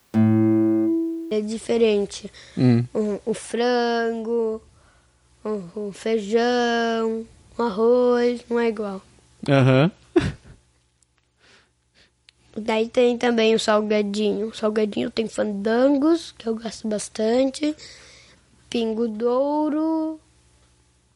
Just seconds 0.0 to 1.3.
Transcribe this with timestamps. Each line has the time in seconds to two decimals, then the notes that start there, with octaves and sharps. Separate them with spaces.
0.14 A2